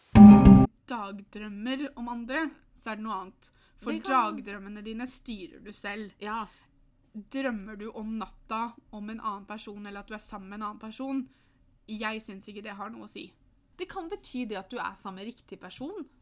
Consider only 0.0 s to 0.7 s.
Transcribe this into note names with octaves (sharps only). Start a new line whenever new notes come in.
G3 G#3
C3
C3 G3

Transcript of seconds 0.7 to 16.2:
dagdrømmer om andre, så er det noe annet. For kan- dagdrømmene dine styrer du selv. Ja. Drømmer du om natta om en annen person, eller at du er sammen med en annen person, jeg syns ikke det har noe å si. Det kan bety det at du er sammen med riktig person.